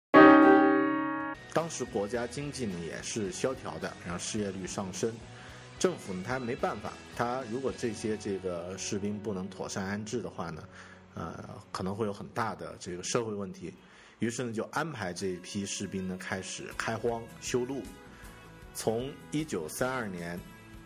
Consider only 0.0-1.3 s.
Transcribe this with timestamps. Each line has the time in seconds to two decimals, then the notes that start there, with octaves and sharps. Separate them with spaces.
0.14 C#4 D#4 G4
0.42 G4